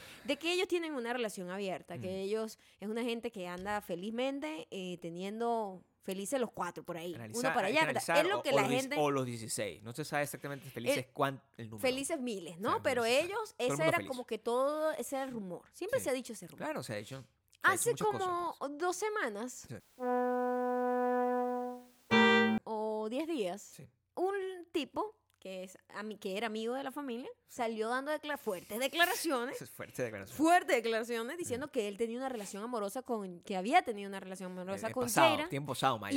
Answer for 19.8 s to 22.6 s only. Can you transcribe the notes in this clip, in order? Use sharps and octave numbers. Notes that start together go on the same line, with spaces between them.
B3
A2 G4 A#4